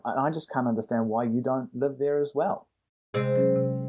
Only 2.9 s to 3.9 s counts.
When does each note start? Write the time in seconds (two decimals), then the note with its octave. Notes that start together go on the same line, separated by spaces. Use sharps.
3.14 C3 G#3 C4
3.36 F#3 C#4 G#4
3.56 C3